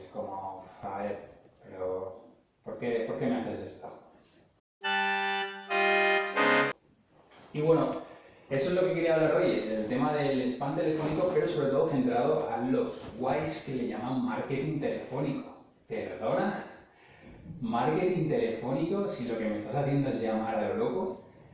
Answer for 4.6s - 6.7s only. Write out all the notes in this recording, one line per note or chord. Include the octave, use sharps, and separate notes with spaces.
G3 A5 F#6
G3 F4 D#5
C#3 G#3 B3 D4 D#4 C5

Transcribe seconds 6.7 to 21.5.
Y bueno, eso es lo que quería hablar hoy, el tema del spam telefónico, pero sobre todo centrado a los guays que le llaman marketing telefónico. ¿Perdona? Marketing telefónico, si lo que me estás haciendo es llamar a lo loco,